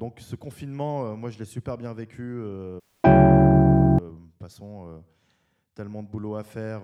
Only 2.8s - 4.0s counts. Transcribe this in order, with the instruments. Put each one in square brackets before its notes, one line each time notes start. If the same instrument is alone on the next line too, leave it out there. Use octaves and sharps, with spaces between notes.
[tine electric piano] D2 C#3 F#3 C#4 E4 G5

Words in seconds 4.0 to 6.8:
passons tellement de boulot à faire.